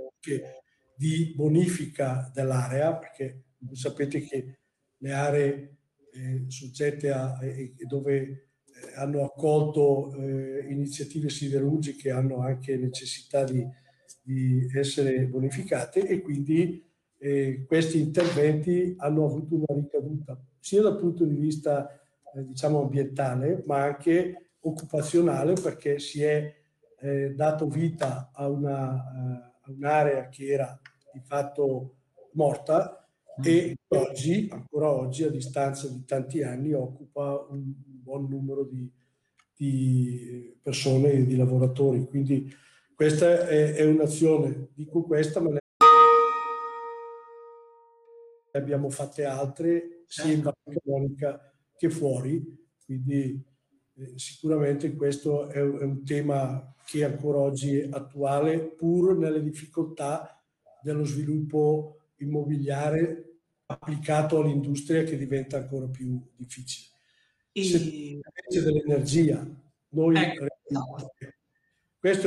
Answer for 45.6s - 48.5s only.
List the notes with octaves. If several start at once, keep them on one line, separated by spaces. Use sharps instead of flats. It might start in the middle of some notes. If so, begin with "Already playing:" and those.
A#4 D#6